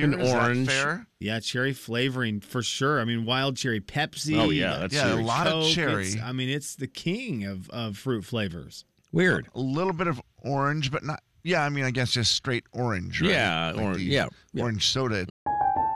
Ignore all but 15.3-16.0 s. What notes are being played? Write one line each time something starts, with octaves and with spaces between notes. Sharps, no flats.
G#5
G5
A5